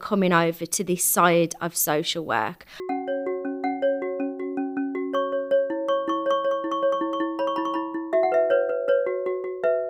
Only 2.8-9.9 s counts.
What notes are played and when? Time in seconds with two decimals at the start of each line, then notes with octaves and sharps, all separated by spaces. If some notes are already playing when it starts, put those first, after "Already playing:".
Already playing: F#4
2.89 C#4 F#5
3.08 C#5
3.26 F#4
3.45 C#4
3.64 C#4 F#5
3.82 C#5
4.02 F#4
4.20 C#4
4.40 F#4
4.57 C#4
4.77 C#4
4.95 F#4
5.13 C#5 C#6
5.32 C#5
5.51 C#5
5.70 E4
5.88 C#5 C#6
6.08 E4 C#6
6.26 C#5 C#6
6.44 C#5
6.51 C#6
6.64 E4
6.72 C#6
6.83 C#5
6.92 C#6
7.01 E4
7.13 C#6
7.20 E4
7.39 C#5 B5
7.47 C#6
7.56 E4 B5
7.65 C#6
7.74 E4 B5
7.94 E4
8.13 F#4 E5
8.23 F#5
8.32 B4 E5
8.50 B4 C#5
8.69 B4
8.88 B4 C#5
9.06 F#4
9.26 F#4
9.44 F#4
9.64 B4 E5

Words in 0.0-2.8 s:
coming over to this side of social work.